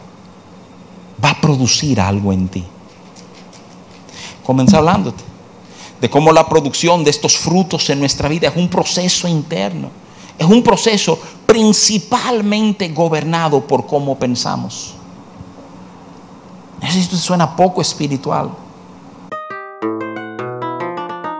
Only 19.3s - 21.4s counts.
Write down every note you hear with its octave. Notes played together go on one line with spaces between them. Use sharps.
D#5
G4
A2
C5
F#5
B2
E4
F3
D4
D4
D#4